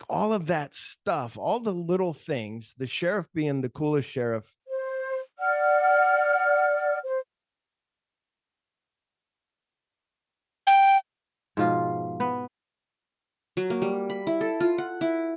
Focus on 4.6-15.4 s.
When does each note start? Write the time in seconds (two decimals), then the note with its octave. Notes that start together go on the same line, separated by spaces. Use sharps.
4.68 C5
5.38 D5 F#5 F6
7.04 C5
10.67 G5
11.57 G#2 B2 F3 F4
12.20 B3 B4
13.57 F#3
13.70 A#3
13.82 G3
14.10 B5
14.27 E4
14.41 A4
14.60 F4
14.78 F#5
15.01 E4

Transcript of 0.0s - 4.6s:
all of that stuff, all the little things, the sheriff being the coolest sheriff